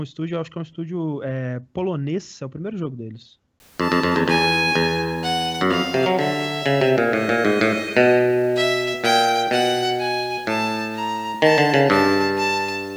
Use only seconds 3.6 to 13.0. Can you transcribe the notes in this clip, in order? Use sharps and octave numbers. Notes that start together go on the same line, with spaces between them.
F2 A5
F2
F2
E2
E2 G#5
E2
F#5
F#2
F2 F5
C3
F#3
D3 E5
C#3
C3
A#2
A2 D#5
A#2
G#2
A2
B2
E5
A#2 G5
B2 F#5
G#5
A2 A5
A#5
D#3 A5
D3
C#3
G2 A5
A5